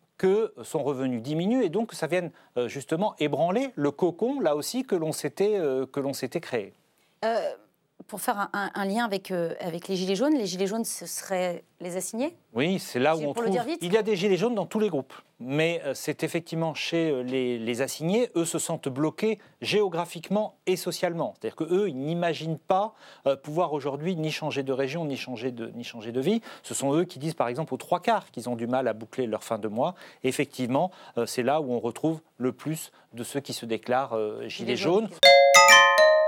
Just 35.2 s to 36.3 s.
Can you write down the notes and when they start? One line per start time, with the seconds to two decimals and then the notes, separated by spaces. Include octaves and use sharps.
35.23 C#5 F5
35.54 A5 D#6 B6 C7
35.68 C6 A6 A#6 D7
35.98 D#5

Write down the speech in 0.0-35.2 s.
que son revenu diminue et donc que ça vienne euh, justement ébranler le cocon, là aussi, que l'on s'était, euh, que l'on s'était créé. Euh, pour faire un, lien avec, avec les Gilets jaunes, les Gilets jaunes, ce serait les assignés? Oui, c'est là où on trouve... Il y a des Gilets jaunes dans tous les groupes mais euh, c'est effectivement chez euh, les, assignés, eux se sentent bloqués géographiquement et socialement. C'est-à-dire qu'eux, ils n'imaginent pas euh, pouvoir aujourd'hui ni changer de région, ni changer de, ni changer de vie. Ce sont eux qui disent, par exemple, aux trois quarts qu'ils ont du mal à boucler leur fin de mois. effectivement, c'est là où on retrouve le plus de ceux qui se déclarent gilets jaunes.